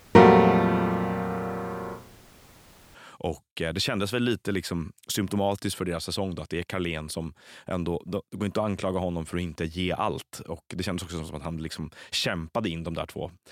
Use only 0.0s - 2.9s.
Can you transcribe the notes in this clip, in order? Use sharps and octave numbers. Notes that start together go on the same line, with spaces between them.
F2 A#2 F#3 G3 A3 F4 F#4 A#4